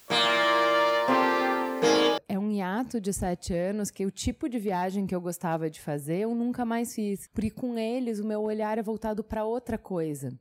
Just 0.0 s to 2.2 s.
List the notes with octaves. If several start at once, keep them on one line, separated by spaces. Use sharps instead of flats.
A#2 E3 A#3 F4 A#4 D5
C4 D4 F4 G4 A4
G#2 B2 A#3 A#4 D5 G#5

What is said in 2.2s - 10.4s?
É um hiato de sete anos que o tipo de viagem que eu gostava de fazer, eu nunca mais fiz. Porque com eles, o meu olhar é voltado para outra coisa.